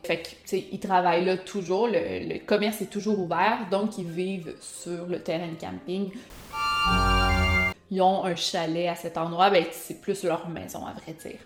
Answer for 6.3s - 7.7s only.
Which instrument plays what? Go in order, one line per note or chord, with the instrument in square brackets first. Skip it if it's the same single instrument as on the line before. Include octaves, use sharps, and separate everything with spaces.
[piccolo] A5 [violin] D6 F6
[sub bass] G#1 [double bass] F#2 [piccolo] G5
[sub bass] E2 [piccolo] C7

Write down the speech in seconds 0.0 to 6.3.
Fait que, ils travaillent là toujours, le commerce est toujours ouvert, donc ils vivent sur le terrain de camping.